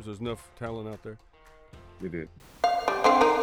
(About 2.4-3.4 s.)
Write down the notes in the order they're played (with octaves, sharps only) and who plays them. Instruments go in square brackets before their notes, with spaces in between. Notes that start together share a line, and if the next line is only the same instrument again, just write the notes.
[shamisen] F5
G3
D3 C4 F5
D#4 A#4